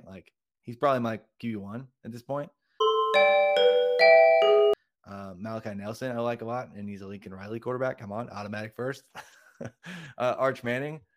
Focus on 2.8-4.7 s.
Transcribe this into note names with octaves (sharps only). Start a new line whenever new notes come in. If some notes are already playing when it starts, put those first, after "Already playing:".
Already playing: A4 C6
D5 G5
B4
E5 G5
G#4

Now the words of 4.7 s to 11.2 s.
Um, Malachi Nelson, I like a lot, and he's a Lincoln Riley quarterback. Come on, automatic first. uh, Arch Manning